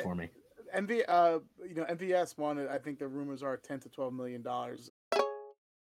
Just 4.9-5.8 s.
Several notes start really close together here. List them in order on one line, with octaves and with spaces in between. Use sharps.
E5 G#4 C#5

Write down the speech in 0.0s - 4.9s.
for me. MV, uh, you know, MVS wanted. I think the rumors are ten to twelve million dollars.